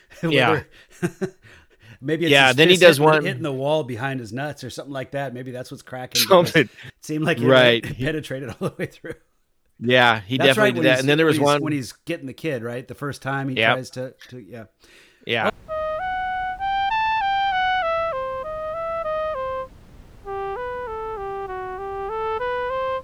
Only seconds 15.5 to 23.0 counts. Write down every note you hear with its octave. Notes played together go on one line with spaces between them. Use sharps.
D#5
F#5
G5
A5
G5
F#5
E5
C5
D#5
E5
D#5
C5
G4
B4
A4
G4
F#4
G4
A4
B4
C5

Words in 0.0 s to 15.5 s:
yeah Maybe yeah. Then he does hitting, one hitting the wall behind his nuts or something like that. Maybe that's what's cracking. Something. It seemed like it right penetrated all the way through. Yeah, he that's definitely right, did that. And then there was one when he's getting the kid right the first time he yep. tries to, to yeah. Yeah.